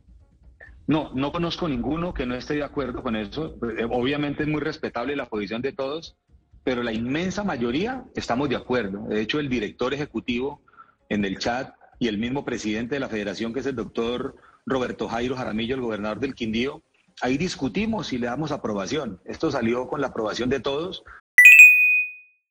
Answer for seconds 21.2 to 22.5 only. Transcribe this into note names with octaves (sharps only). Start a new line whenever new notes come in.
B6
D#7
E7
D#7